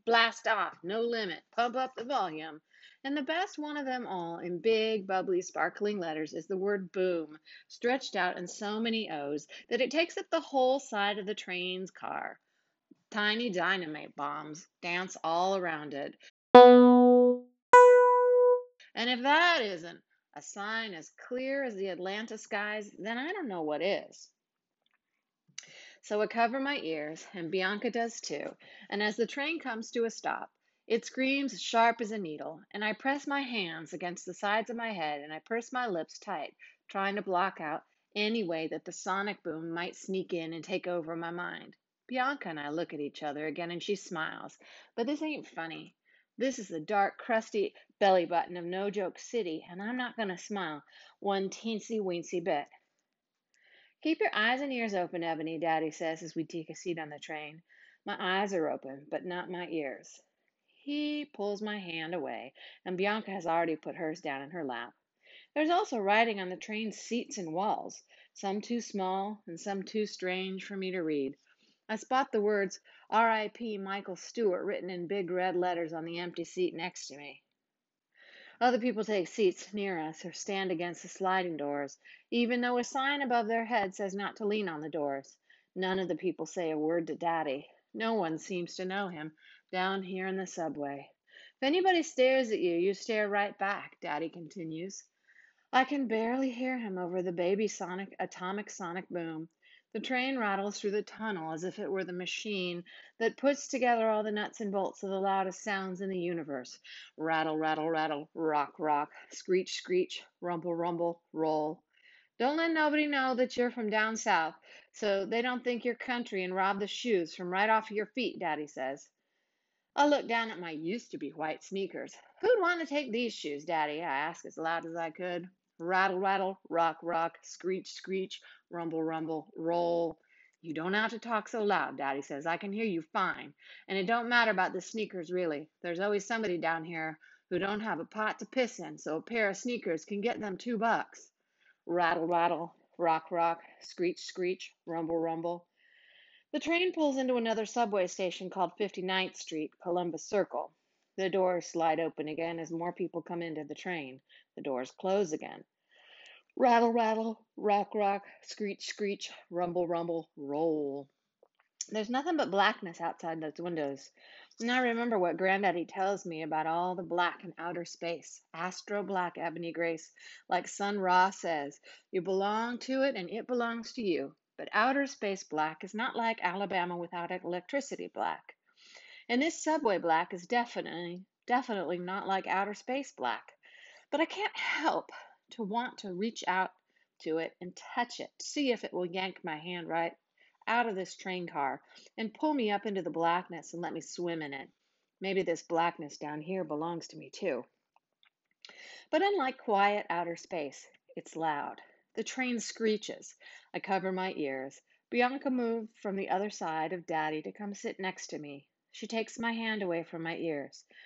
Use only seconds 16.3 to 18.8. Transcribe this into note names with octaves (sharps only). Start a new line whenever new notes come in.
B3
B4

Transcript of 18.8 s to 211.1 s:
And if that isn't a sign as clear as the Atlanta skies, then I don't know what is. So I cover my ears, and Bianca does too. And as the train comes to a stop, it screams sharp as a needle, and I press my hands against the sides of my head and I purse my lips tight, trying to block out any way that the sonic boom might sneak in and take over my mind. Bianca and I look at each other again and she smiles. But this ain't funny. This is the dark, crusty belly button of No Joke City, and I'm not going to smile one teensy weensy bit. Keep your eyes and ears open, Ebony, Daddy says as we take a seat on the train. My eyes are open, but not my ears. He pulls my hand away, and Bianca has already put hers down in her lap. There's also writing on the train's seats and walls, some too small and some too strange for me to read. I spot the words R.I.P. Michael Stewart written in big red letters on the empty seat next to me. Other people take seats near us or stand against the sliding doors, even though a sign above their head says not to lean on the doors. None of the people say a word to Daddy. No one seems to know him down here in the subway. If anybody stares at you, you stare right back, Daddy continues. I can barely hear him over the baby sonic atomic sonic boom. The train rattles through the tunnel as if it were the machine that puts together all the nuts and bolts of the loudest sounds in the universe. Rattle, rattle, rattle, rock, rock, screech, screech, rumble, rumble, roll. Don't let nobody know that you're from down south so they don't think you're country and rob the shoes from right off your feet, Daddy says. I look down at my used to be white sneakers. Who'd want to take these shoes, Daddy? I asked as loud as I could. Rattle, rattle, rock, rock, screech, screech, rumble, rumble, roll. You don't have to talk so loud, Daddy says. I can hear you fine. And it don't matter about the sneakers, really. There's always somebody down here who don't have a pot to piss in, so a pair of sneakers can get them two bucks. Rattle, rattle, rock, rock, screech, screech, rumble, rumble. The train pulls into another subway station called 59th Street, Columbus Circle. The doors slide open again as more people come into the train. The doors close again. Rattle, rattle, rock, rock, screech, screech, rumble, rumble, roll. There's nothing but blackness outside those windows. And I remember what Granddaddy tells me about all the black in outer space. Astro black, Ebony Grace. Like Sun Ra says, you belong to it and it belongs to you. But outer space black is not like Alabama without electricity black. And this subway black is definitely, definitely not like outer space black. But I can't help to want to reach out to it and touch it, see if it will yank my hand right out of this train car and pull me up into the blackness and let me swim in it. Maybe this blackness down here belongs to me too. But unlike quiet outer space, it's loud. The train screeches. I cover my ears. Bianca moved from the other side of Daddy to come sit next to me. She takes my hand away from my ears.